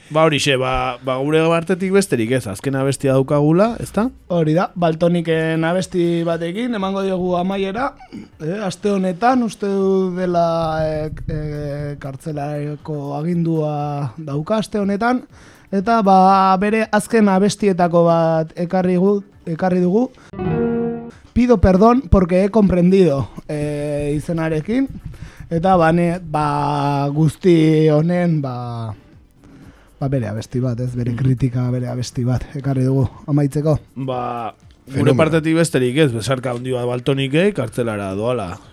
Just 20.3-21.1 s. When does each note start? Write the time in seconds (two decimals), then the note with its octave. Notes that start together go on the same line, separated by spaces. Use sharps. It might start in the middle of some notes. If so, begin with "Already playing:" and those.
20.33 G3
20.39 F#4
20.45 E3
20.50 A#3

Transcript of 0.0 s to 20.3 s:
Ba hori xe, ba, ba gure bartetik besterik ez, azken abestia daukagula, ezta? Hori da, baltoniken abesti batekin, emango diogu amaiera, eh, aste honetan, uste du dela e, e, kartzelareko agindua dauka aste honetan, eta ba, bere azken abestietako bat ekarri, gu, ekarri dugu,